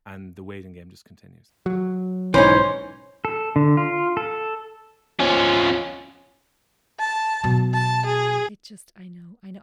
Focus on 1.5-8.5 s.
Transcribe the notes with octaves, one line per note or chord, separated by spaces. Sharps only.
F#3
B1 G#2 E3 C#4 D#4 C5 C#5
A4
D3
F4
A4
F3 C#4
A5
B2 F#3
A5
G#4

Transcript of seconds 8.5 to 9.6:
It just, I know, I know.